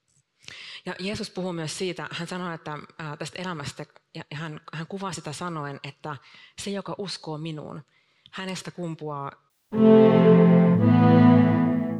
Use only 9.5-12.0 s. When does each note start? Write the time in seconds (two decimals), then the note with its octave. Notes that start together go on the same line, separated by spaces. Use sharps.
9.75 C3 F3 A3
10.80 A2 E3 B3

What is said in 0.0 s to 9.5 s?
Ja Jeesus puhuu myös siitä, hän sanoi, että ää, tästä elämästä, ja hän, hän kuvaa sitä sanoen, että se, joka uskoo minuun, hänestä kumpuaa